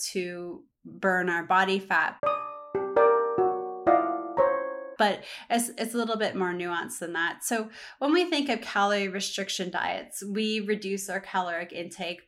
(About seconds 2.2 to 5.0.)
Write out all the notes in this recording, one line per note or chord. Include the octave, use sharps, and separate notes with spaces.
D5 D#6
G4
A#4 D5 G5
F#4
E4 F4 D5 D#5 F5 F#5
C5 C#5 A#5